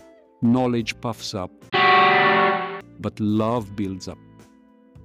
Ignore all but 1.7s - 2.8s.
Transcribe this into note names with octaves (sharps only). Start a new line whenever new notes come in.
G3 F#4